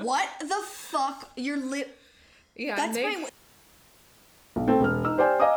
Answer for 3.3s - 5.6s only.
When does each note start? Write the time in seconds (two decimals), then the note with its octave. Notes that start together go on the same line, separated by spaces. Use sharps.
4.56 B1
4.67 A3 C4 A4
4.80 E1 F6
5.05 D#4 E6
5.18 G4 C5 D5 G5 G#5
5.40 D#5 F5 G#5 A#5 D6 D#6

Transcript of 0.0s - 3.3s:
What the fuck? You're lit. Yeah. That's they- my.